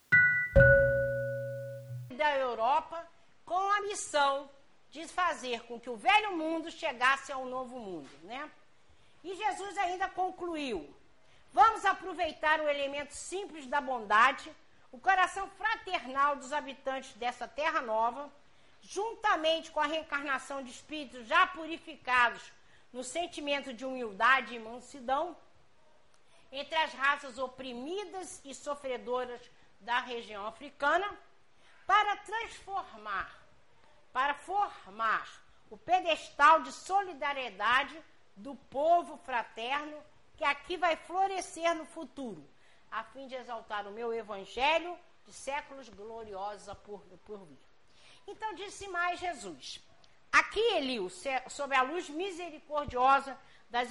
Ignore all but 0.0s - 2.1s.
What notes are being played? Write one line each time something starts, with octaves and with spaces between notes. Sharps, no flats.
F#6 B6
B2 C#5 F#6